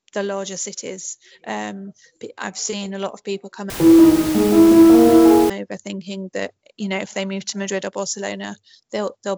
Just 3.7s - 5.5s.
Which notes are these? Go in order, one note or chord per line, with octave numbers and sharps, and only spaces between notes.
E3
D#4
D#4
G#3
E4
E4
A#3
E4
G#4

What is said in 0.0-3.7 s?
the larger cities. Um, I've seen a lot of people come